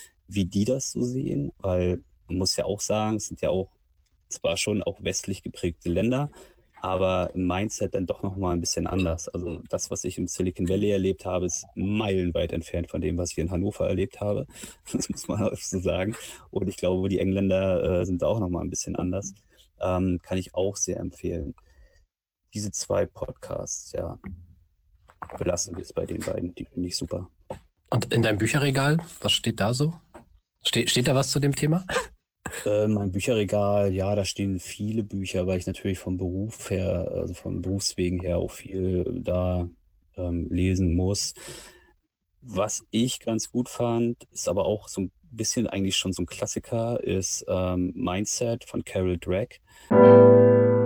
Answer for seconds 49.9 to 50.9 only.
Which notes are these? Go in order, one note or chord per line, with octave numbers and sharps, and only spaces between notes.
A2 G3 B3